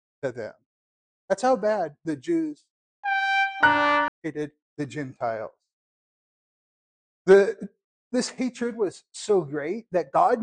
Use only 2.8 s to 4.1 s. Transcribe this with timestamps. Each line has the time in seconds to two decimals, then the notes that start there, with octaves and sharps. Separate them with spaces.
3.05 G5
3.63 D4 A#5 F#6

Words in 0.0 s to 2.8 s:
to them. That's how bad the Jews